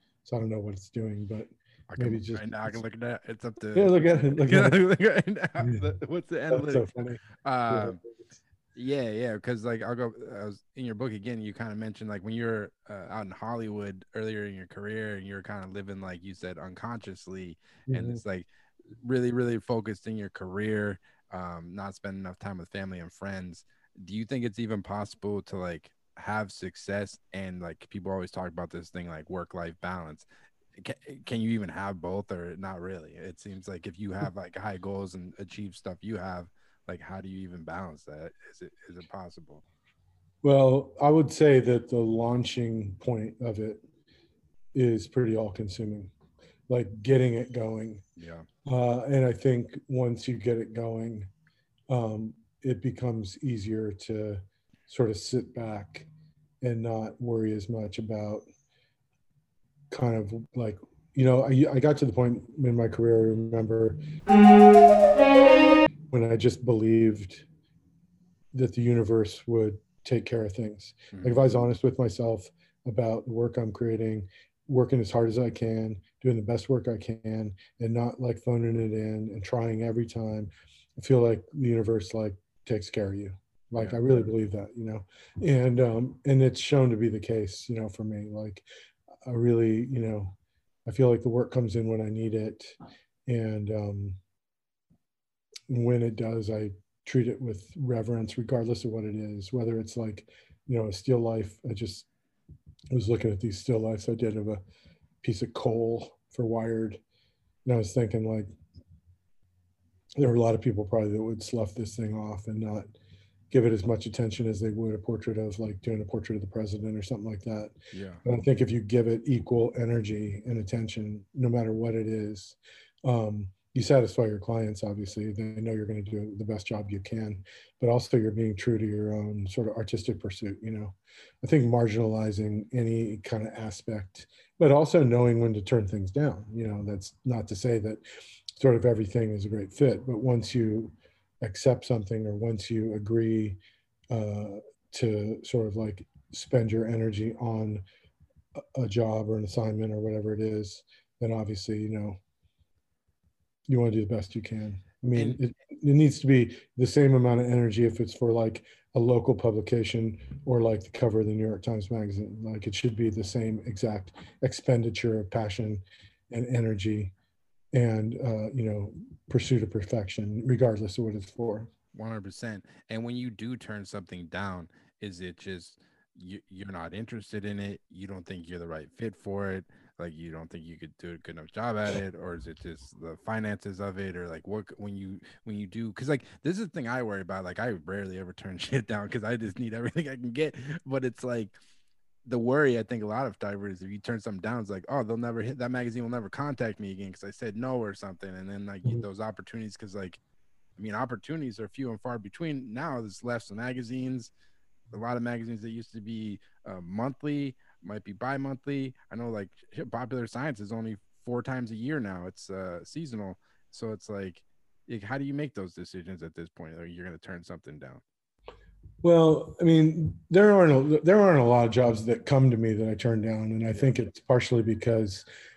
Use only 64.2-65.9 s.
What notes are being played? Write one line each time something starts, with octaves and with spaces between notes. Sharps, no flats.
G#3 G5
F#5
F#5
F5
D#5
D#5
D5
C#4 C#5
C5
D#4 C5
C5
C#5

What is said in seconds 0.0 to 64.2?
so I don't know what it's doing. But I can, Maybe just- right now I can look at it. It's up to yeah, look at it. Look at it. Look at it now. Yeah. The- What's the That's so funny. Um, yeah, yeah, yeah, because like I'll go. I was in your book again. You kind of mentioned like when you're uh, out in Hollywood earlier in your career, and you're kind of living like you said unconsciously, and Mhm. it's like really, really focused in your career, um, not spending enough time with family and friends. Do you think it's even possible to like have success and like people always talk about this thing like work life balance? Can, can you even have both or not really? It seems like if you have like high goals and achieve stuff you have, like how do you even balance that? Is it is it possible? Well, I would say that the launching point of it is pretty all-consuming, like getting it going. Yeah. Uh, and I think once you get it going, um, it becomes easier to sort of sit back and not worry as much about kind of like, you know, I, I got to the point in my career, I remember